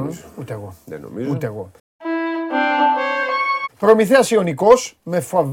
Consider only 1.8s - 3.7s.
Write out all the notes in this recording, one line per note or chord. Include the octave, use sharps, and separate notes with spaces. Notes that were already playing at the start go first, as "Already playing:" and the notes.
E4
C4 D4
C5 C#5
C#6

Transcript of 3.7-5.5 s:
Προμηθέας Ιωνικός, με, φα...